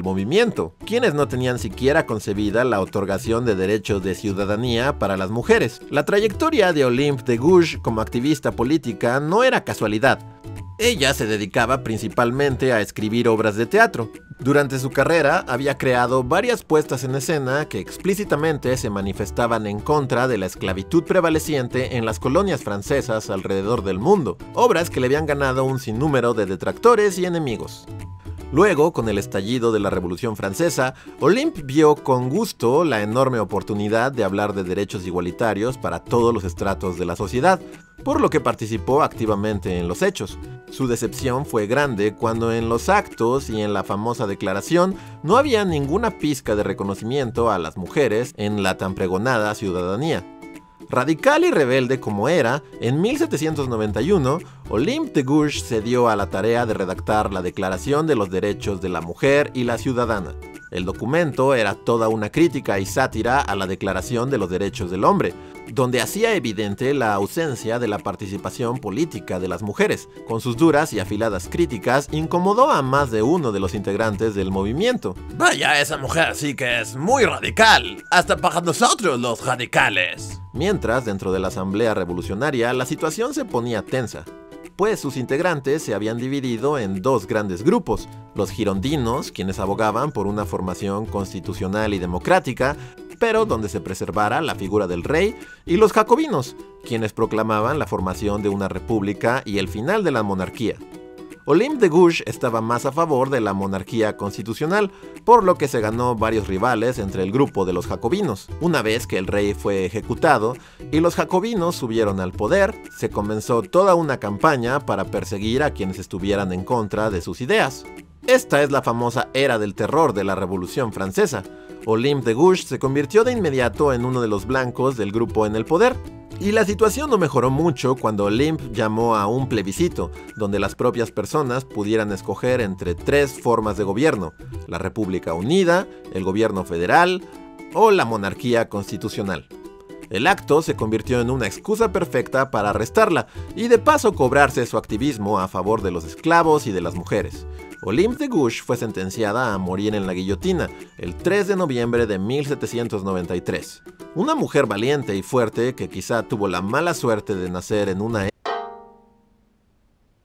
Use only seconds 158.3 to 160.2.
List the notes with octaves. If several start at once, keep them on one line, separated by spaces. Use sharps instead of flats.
G#3 A#3 G4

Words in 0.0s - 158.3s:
movimiento, quienes no tenían siquiera concebida la otorgación de derechos de ciudadanía para las mujeres. La trayectoria de Olympe de Gouges como activista política no era casualidad, ella se dedicaba principalmente a escribir obras de teatro. Durante su carrera había creado varias puestas en escena que explícitamente se manifestaban en contra de la esclavitud prevaleciente en las colonias francesas alrededor del mundo, obras que le habían ganado un sinnúmero de detractores y enemigos. Luego, con el estallido de la Revolución Francesa, Olympe vio con gusto la enorme oportunidad de hablar de derechos igualitarios para todos los estratos de la sociedad, por lo que participó activamente en los hechos. Su decepción fue grande cuando en los actos y en la famosa declaración no había ninguna pizca de reconocimiento a las mujeres en la tan pregonada ciudadanía. Radical y rebelde como era, en 1791, Olympe de Gouges se dio a la tarea de redactar la Declaración de los Derechos de la Mujer y la Ciudadana. El documento era toda una crítica y sátira a la Declaración de los Derechos del Hombre, donde hacía evidente la ausencia de la participación política de las mujeres. Con sus duras y afiladas críticas, incomodó a más de uno de los integrantes del movimiento. Vaya, esa mujer sí que es muy radical, hasta para nosotros los radicales. Mientras, dentro de la Asamblea Revolucionaria, la situación se ponía tensa pues sus integrantes se habían dividido en dos grandes grupos, los girondinos, quienes abogaban por una formación constitucional y democrática, pero donde se preservara la figura del rey, y los jacobinos, quienes proclamaban la formación de una república y el final de la monarquía. Olympe de Gouges estaba más a favor de la monarquía constitucional, por lo que se ganó varios rivales entre el grupo de los jacobinos. Una vez que el rey fue ejecutado y los jacobinos subieron al poder, se comenzó toda una campaña para perseguir a quienes estuvieran en contra de sus ideas. Esta es la famosa era del terror de la Revolución Francesa. Olympe de Gouges se convirtió de inmediato en uno de los blancos del grupo en el poder, y la situación no mejoró mucho cuando Olympe llamó a un plebiscito, donde las propias personas pudieran escoger entre tres formas de gobierno, la República Unida, el gobierno federal o la monarquía constitucional. El acto se convirtió en una excusa perfecta para arrestarla y de paso cobrarse su activismo a favor de los esclavos y de las mujeres. Olympe de Gouges fue sentenciada a morir en la guillotina el 3 de noviembre de 1793. Una mujer valiente y fuerte que quizá tuvo la mala suerte de nacer en una